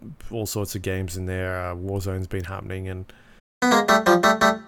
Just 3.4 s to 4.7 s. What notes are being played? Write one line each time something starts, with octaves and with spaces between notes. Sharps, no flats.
B3
G#3 A#3
G3 A3
F3 G3
G3 A3
G3 A3